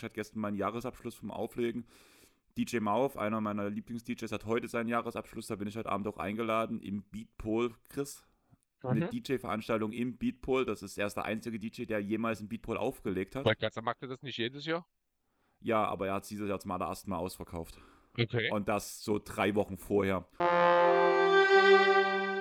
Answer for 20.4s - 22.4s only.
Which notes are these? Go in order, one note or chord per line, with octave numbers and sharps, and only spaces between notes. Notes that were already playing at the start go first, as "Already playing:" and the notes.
Already playing: F3
G4
G3